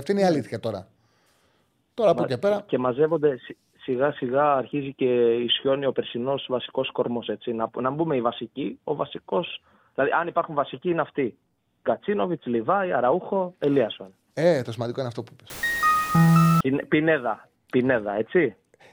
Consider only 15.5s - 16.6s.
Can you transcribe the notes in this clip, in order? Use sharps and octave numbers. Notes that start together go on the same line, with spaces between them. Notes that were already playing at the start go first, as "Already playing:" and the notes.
A#6
D#6
E3
E6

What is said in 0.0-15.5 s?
Αυτή είναι η αλήθεια τώρα. Τώρα από εκεί και πέρα. Και μαζεύονται σι- σιγά σιγά αρχίζει και ισιώνει ο περσινός βασικός κορμός. Να, να μπούμε οι βασικοί. Ο βασικό, δηλαδή αν υπάρχουν βασικοί είναι αυτοί. Κατσίνοβιτς, Λιβάη, Αραούχο, Ελίασον. Ε, το σημαντικό είναι αυτό που είπες.